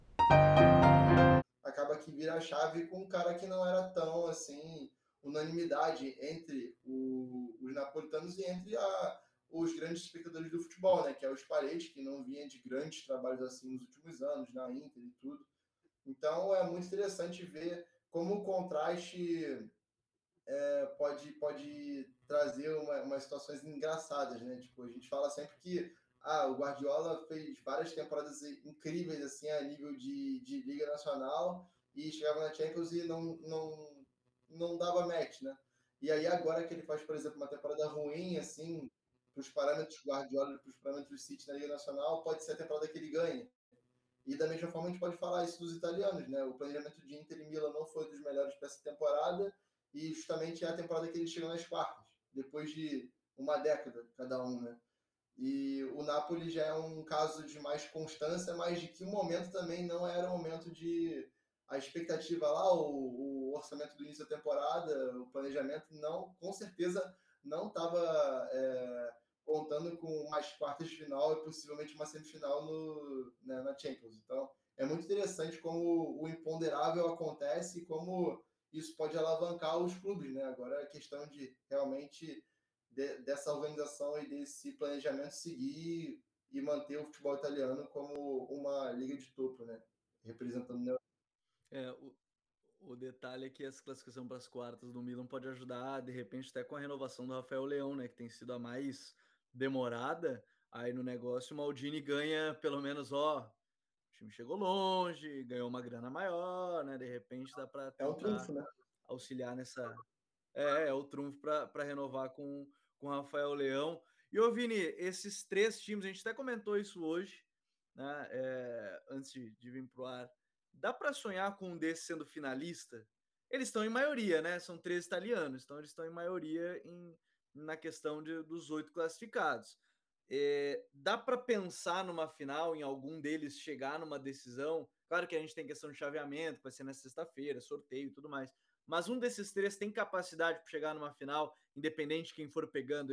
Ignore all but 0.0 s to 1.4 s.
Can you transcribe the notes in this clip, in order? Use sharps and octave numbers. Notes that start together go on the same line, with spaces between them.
A#5
G1 D#5 G5
F2 F3 D#5 G5
G1 F5 A#5
F2 F3
C5 F5